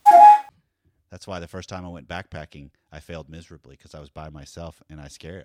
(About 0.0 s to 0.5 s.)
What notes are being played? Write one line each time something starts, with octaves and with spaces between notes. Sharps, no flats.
G#5
F5
G#5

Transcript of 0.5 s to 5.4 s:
That's why the first time I went backpacking, I failed miserably because I was by myself and I scared.